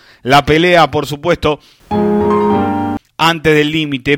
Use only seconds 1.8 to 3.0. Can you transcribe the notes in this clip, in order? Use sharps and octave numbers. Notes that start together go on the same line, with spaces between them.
G#2 F3 G#3 G#5
G#2 F3 G#3 A#5
C6
A#5
G2 G3 A#3 G5